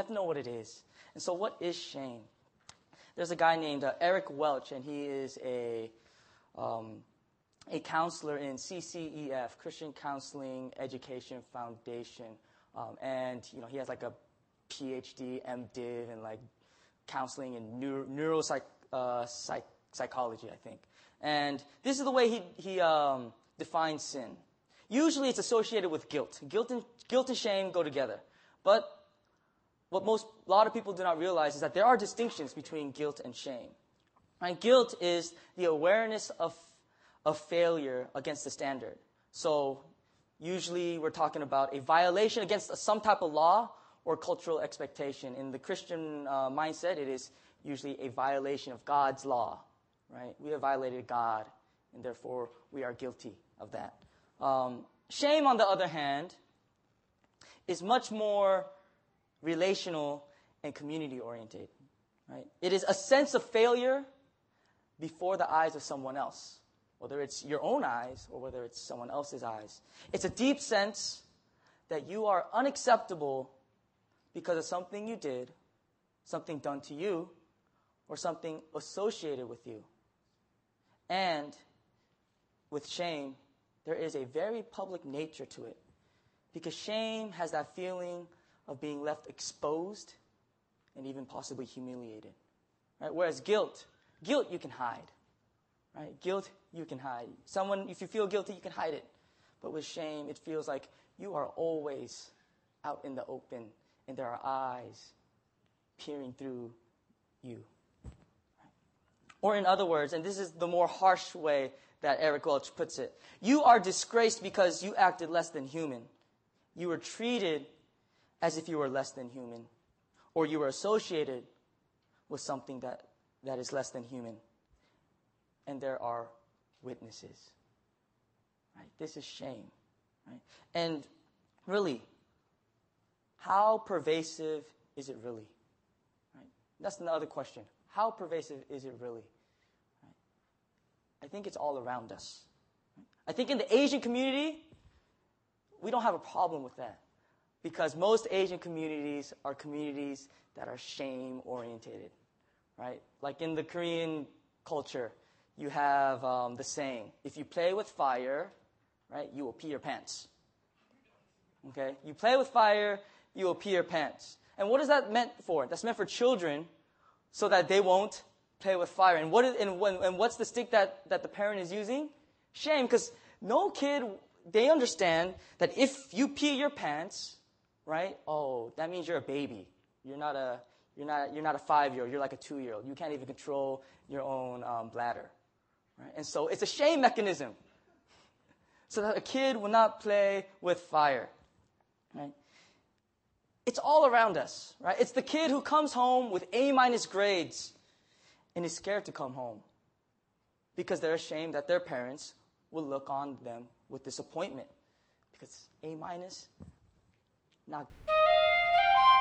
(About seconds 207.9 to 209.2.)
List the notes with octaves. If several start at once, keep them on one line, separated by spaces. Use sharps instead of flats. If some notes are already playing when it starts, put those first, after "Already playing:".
D#5
F5
F5
G5
C6